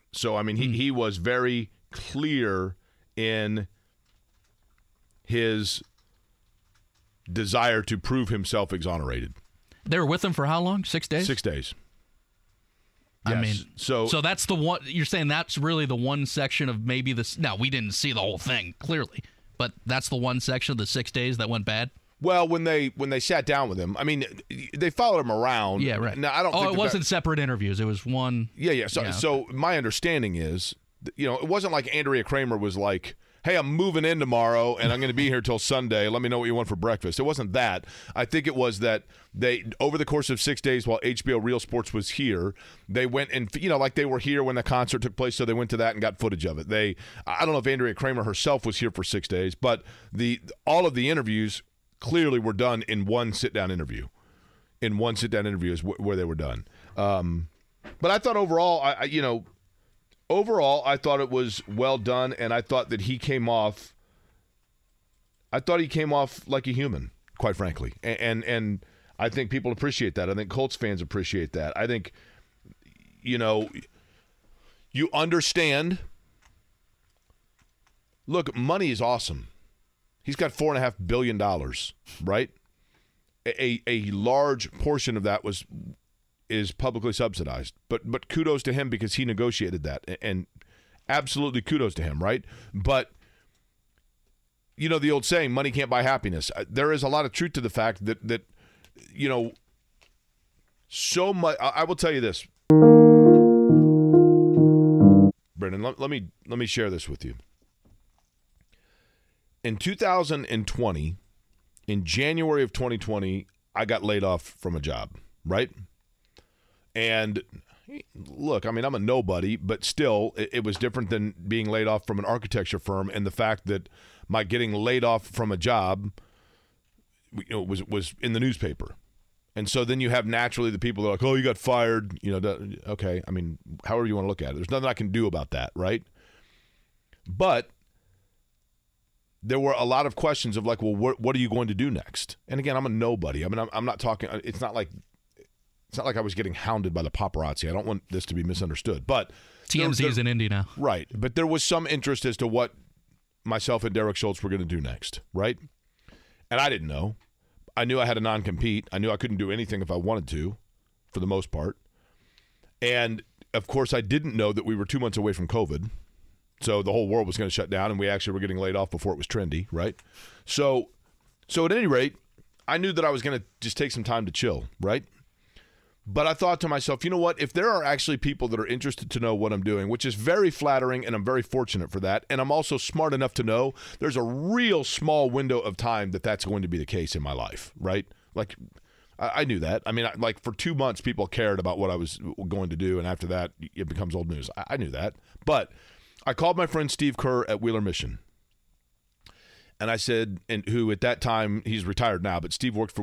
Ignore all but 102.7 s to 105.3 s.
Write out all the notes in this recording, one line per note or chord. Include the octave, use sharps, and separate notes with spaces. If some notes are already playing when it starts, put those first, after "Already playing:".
Already playing: D#3
A#3
F4
D#3
F4
D#3
G2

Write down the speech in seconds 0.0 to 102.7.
So I mean, he, mm. he was very clear in his desire to prove himself exonerated. They were with him for how long? Six days. Six days. I mean, so so that's the one you're saying. That's really the one section of maybe this. Now we didn't see the whole thing clearly, but that's the one section of the six days that went bad. Well, when they when they sat down with him, I mean, they followed him around. Yeah, right. Now I don't. Oh, it wasn't that, separate interviews. It was one. Yeah, yeah. So, yeah. so my understanding is, you know, it wasn't like Andrea Kremer was like, "Hey, I'm moving in tomorrow, and I'm going to be here till Sunday. Let me know what you want for breakfast." It wasn't that. I think it was that they, over the course of six days, while HBO Real Sports was here, they went and you know, like they were here when the concert took place, so they went to that and got footage of it. They, I don't know if Andrea Kremer herself was here for six days, but the all of the interviews clearly were done in one sit down interview. In one sit down interview is wh- where they were done. Um, but I thought overall, I, I, you know, overall, I thought it was well done, and I thought that he came off. I thought he came off like a human, quite frankly, and and, and I think people appreciate that. I think Colts fans appreciate that. I think, you know, you understand. Look, money is awesome. He's got four and a half billion dollars, right? A, a large portion of that was is publicly subsidized. But but kudos to him because he negotiated that, and absolutely kudos to him, right? But you know the old saying, "Money can't buy happiness." Uh, there is a lot of truth to the fact that that you know so much. I will tell you this,